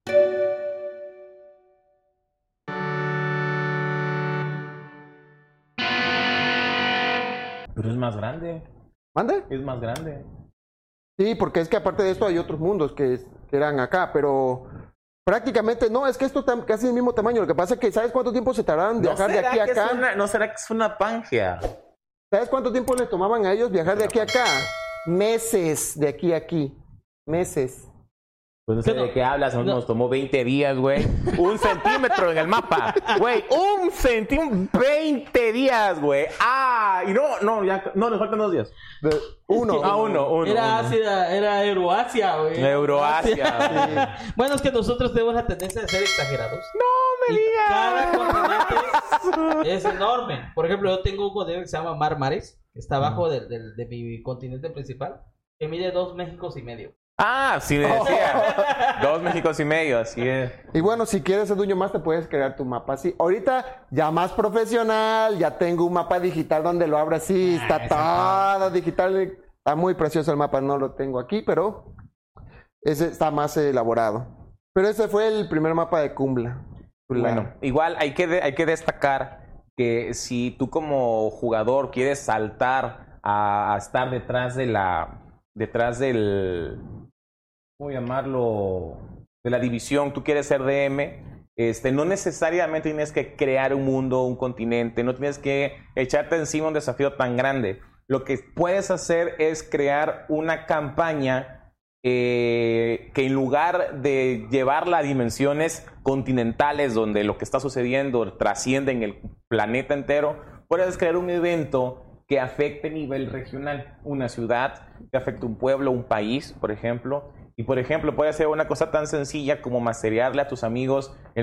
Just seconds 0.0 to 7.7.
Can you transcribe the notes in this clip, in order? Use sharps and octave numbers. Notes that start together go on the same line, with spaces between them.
F#4 D5
D3 F#3 A4
B3 F4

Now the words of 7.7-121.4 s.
Pero es más grande. ¿Mande? Es más grande. Sí, porque es que aparte de esto hay otros mundos que, que eran acá, pero prácticamente no, es que esto está casi el mismo tamaño. Lo que pasa es que, ¿sabes cuánto tiempo se tardaron en ¿No viajar de aquí a acá? una, ¿No será que es una Pangea? ¿Sabes cuánto tiempo les tomaban a ellos viajar de aquí a acá? Meses de aquí a aquí. Meses. Pues no sé de qué hablas, nos, No. nos tomó 20 días, güey. Un centímetro en el mapa. Güey, un centímetro, 20 días, güey. Ah, y no, no, ya, no, nos faltan dos días. De- uno. Ah, uno, uno. Era uno. Asia, era Euroasia, güey. Euroasia. Bueno, es que nosotros tenemos la tendencia de ser exagerados. No me Y digas. Cada continente es enorme. Por ejemplo, yo tengo un continente que se llama Mar Mares, que está abajo del- del- de, mi continente principal, que mide dos Méxicos y medio. Ah, sí me decía. Dos Méxicos y medio, así es. Y bueno, si quieres, Eduño, más te puedes crear tu mapa así. Ahorita ya más profesional, ya tengo un mapa digital donde lo abro así, está todo digital. Está muy precioso el mapa, no lo tengo aquí, pero ese está más elaborado. Pero ese fue el primer mapa de Cumbla. Bueno, igual hay que, de- hay que destacar que si tú como jugador quieres saltar a, a estar detrás de la, detrás del, ¿cómo llamarlo? De la división, tú quieres ser DM, este, no necesariamente tienes que crear un mundo, un continente, no tienes que echarte encima un desafío tan grande. Lo que puedes hacer es crear una campaña eh, que en lugar de llevarla a dimensiones continentales donde lo que está sucediendo trasciende en el planeta entero, puedes crear un evento que afecte a nivel regional, una ciudad, que afecte un pueblo, un país, por ejemplo. Y por ejemplo, puede ser una cosa tan sencilla como masterearle a tus amigos el